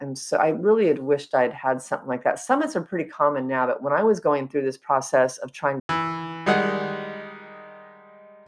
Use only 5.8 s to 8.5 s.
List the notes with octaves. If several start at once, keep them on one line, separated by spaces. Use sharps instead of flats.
E3
D#3 G3 G#3 D#4 F#5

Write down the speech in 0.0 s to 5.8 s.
And so i really had wished i'd had something like that. Summits are pretty common now but when i was going through this process of trying